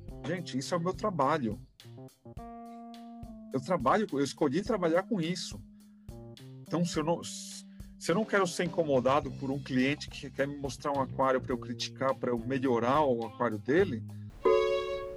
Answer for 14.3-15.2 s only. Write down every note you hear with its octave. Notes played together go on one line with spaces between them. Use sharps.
F#4 A4 C#5